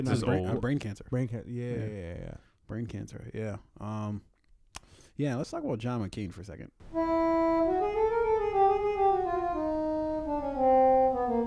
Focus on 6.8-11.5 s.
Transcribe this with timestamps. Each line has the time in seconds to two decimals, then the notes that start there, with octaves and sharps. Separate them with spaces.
6.94 E4
7.67 F#4
7.81 G#4
7.95 A4
8.10 A#4
8.24 A4
8.38 G#4
8.53 G4
8.67 G#4
8.81 G#4
8.96 G4
9.11 F#4
9.25 F4
9.32 F#4
9.39 F4
9.54 D#4
10.26 D4
10.40 C#4
10.54 C4
11.12 B3
11.26 A#3